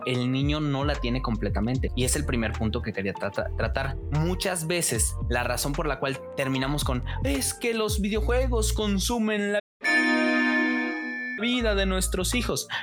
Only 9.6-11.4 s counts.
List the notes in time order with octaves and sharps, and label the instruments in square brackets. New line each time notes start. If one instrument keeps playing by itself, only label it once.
[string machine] B3 G#5 [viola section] D#4 F4 [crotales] A6 C#7 D7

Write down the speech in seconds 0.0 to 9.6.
El niño no la tiene completamente. Y es el primer punto que quería tratar. Muchas veces la razón por la cual terminamos con es que los videojuegos consumen la